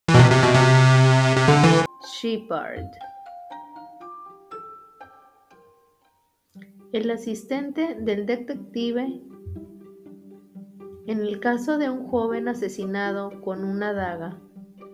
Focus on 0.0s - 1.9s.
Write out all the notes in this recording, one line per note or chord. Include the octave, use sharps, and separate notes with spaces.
E3
B2
C3
C3
B2
C3
C3
D3
E3